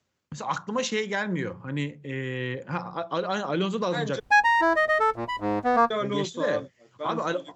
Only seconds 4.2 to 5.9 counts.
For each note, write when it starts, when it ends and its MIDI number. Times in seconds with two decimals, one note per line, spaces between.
4.31 4.39 80
4.44 4.61 82
4.61 4.73 64
4.76 4.85 75
4.89 4.98 75
5.00 5.10 69
5.16 5.24 46
5.28 5.36 83
5.40 5.59 44
5.64 5.76 59
5.76 5.85 58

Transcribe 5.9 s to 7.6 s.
Alonso Geçti de. abi. Ben Abi Al-.